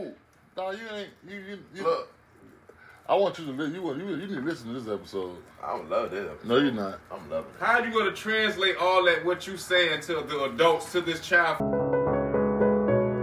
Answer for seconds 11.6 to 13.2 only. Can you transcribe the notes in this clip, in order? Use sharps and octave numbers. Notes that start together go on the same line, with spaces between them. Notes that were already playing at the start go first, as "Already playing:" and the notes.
Already playing: C#2 B2 G#3 E5
B4
C#2
B4
C#2
C#5
G#3 B4
G#3 B4
B2 C#5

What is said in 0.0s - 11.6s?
cool. Dog, you ain't. You, you, you, Look, I want you to li- you, want- you, you need to listen to this episode. I don't love this. Episode. No, you're not. I'm loving it. How you gonna translate all that what you saying to the adults to this child